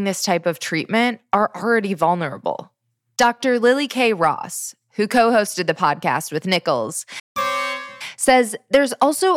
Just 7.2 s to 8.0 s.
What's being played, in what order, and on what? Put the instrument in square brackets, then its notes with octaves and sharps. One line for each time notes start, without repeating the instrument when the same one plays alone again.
[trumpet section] C4 C5 C#5 [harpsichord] D6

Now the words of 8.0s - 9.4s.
says there's also